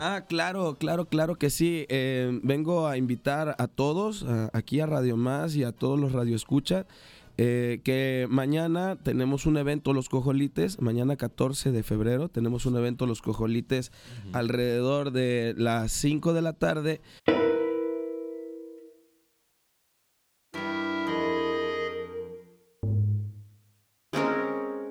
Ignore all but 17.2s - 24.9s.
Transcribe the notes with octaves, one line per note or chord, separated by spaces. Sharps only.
E4 A#4 B4
G2 G3 E4 A#4 E5
F2 G#4 A#4 D#5
G#2
G#3 C4 C#4 A#4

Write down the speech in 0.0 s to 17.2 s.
ah, claro, claro, claro que sí. Eh, vengo a invitar a todos, a- aquí a Radio Más y a todos los radioescuchas, eh, que mañana tenemos un evento Los Cojolites, mañana 14 de febrero tenemos un evento Los Cojolites alrededor de las 5 de la tarde